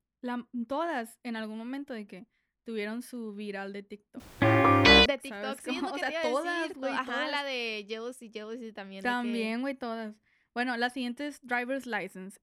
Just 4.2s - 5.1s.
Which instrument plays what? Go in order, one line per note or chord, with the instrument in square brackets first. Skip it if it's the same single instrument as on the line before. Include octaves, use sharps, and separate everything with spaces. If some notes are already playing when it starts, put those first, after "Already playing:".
[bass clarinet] A2 [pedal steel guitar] C#4 F4 G4
[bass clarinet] G#2 [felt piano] D6
[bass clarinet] C2 [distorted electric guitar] B4 [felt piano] B6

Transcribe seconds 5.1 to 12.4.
de ¿sabes? TikTok, sí, es lo o sea, todas, güey, Ajá, todas. la de Jealousy, Jealousy también. También, güey, todas. Bueno, la siguiente es Driver's License.